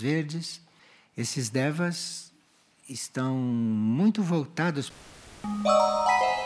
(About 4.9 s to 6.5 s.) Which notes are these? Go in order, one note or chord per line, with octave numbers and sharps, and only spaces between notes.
G#3
D5 D#5 F#5 C#6 D#6 E6
A#5
F#5 G#5 B5 B6 D#7
C5 E5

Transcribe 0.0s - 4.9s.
verdes, esses devas estão muito voltados